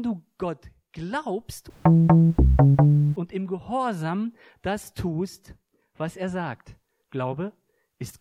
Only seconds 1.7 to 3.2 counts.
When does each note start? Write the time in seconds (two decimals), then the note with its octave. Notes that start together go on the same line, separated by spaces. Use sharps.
1.85 E3
2.09 E3
2.39 C2
2.59 C#3
2.79 D3